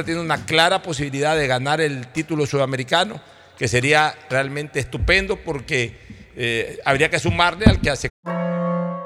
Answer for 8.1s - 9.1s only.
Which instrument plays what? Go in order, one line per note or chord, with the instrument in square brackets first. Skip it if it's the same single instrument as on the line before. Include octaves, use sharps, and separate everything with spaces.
[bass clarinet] F3 [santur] E4 C#5 A#5